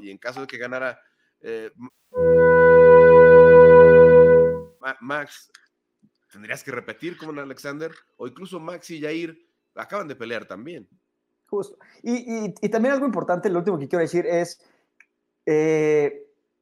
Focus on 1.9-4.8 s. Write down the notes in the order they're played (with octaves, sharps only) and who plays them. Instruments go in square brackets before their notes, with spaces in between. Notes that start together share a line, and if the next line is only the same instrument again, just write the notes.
[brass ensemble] E2 G#3 B4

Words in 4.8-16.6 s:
Max, tendrías que repetir como en Alexander, o incluso Max y Jair acaban de pelear también. Justo. Y, también algo importante, lo último que quiero decir es, eh,